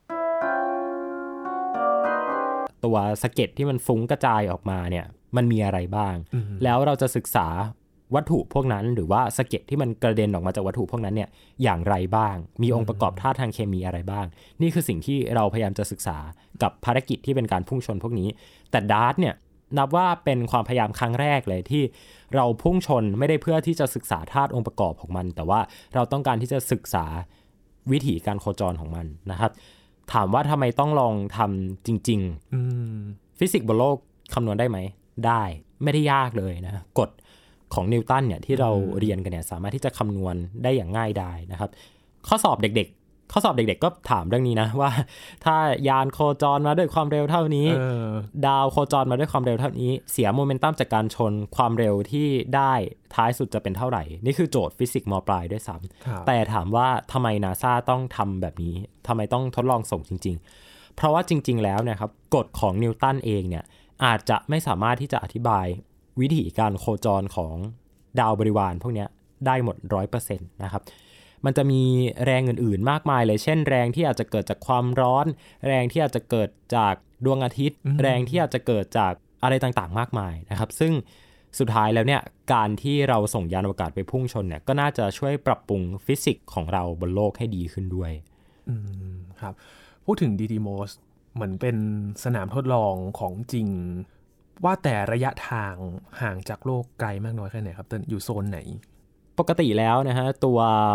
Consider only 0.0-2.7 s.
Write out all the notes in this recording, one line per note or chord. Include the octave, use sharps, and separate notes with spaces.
E4
C#4 F4 G5
F#4
A#3 D5
D#4 B4 C6
C#4 G4 C6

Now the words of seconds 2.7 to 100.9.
ตัวสะเก็ดที่มันฟุ้งกระจายออกมาเนี่ย มันมีอะไรบ้างแล้วเราจะศึกษาวัตถุพวกนั้น หรือว่าสะเก็ดที่มันกระเด็นออกมาจากวัตถุพวกนั้นเนี่ยอย่างไรบ้าง มีองค์ประกอบธาตุทางเคมีอะไรบ้างนี่คือสิ่งที่เราพยายามจะศึกษากับภารกิจที่เป็นการพุ่งชนพวกนี้แต่ดาร์ตเนี่ยนับว่าเป็นความพยายามครั้งแรกเลยที่เราพุ่งชนไม่ได้เพื่อที่จะศึกษาธาตุองค์ประกอบของมัน แต่ว่าเราต้องการที่จะศึกษาวิถีการโคจรของมันนะครับถามว่าทำไมต้องลองทำจริงๆอืมฟิสิกส์บนโลกคำนวณได้ไหมได้ไม่ได้ยากเลยนะกฎของนิวตันเนี่ยที่เราเรียนกันเนี่ยสามารถที่จะคำนวณได้อย่างง่ายดายนะครับข้อสอบเด็กๆข้อสอบเด็กๆก็ถามเรื่องนี้นะว่าถ้ายานโคจรมาด้วยความเร็วเท่านี้เออดาวโคจรมาด้วยความเร็วเท่านี้ เสียโมเมนตัมจากการชนความเร็วที่ได้ท้ายสุดจะเป็นเท่าไหร่ นี่คือโจทย์ฟิสิกส์มปลายด้วยซ้ำครับแต่ถามว่าทำไมนาซาต้องทำแบบนี้ทำไมต้องทดลองส่งจริงๆ เพราะว่าจริง ๆ แล้วเนี่ยนะครับกฎของนิวตันเองเนี่ยอาจจะไม่สามารถที่จะอธิบายวิธีการโคจรของดาวบริวารพวกเนี้ยได้หมดร้อยเปอร์เซ็นต์นะครับมันจะมีแรงอื่นๆ มากมายเลย เช่นแรงที่อาจจะเกิดจากความร้อนแรงที่อาจจะเกิดจากดวงอาทิตย์ แรงที่อาจจะเกิดจากอะไรต่างๆ มากมายนะครับ ซึ่งสุดท้ายแล้วเนี่ยการที่เราส่งยานอวกาศไปพุ่งชนเนี่ยก็น่าจะช่วยปรับปรุงฟิสิกส์ของเราบนโลกให้ดีขึ้นด้วยอืมครับพูดถึงดีดีโมสเหมือนเป็นสนามทดลองของจริงว่าแต่ระยะทางห่างจากโลกไกลมากน้อยแค่ไหนครับเติ้ลอยู่โซนไหนปกติแล้วนะฮะตัว